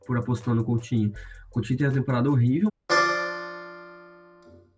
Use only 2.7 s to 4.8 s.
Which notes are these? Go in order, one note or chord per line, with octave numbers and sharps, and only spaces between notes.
F3 D4 C5 D5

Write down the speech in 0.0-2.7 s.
por apostar no Coutinho. O Coutinho tem uma temporada horrível,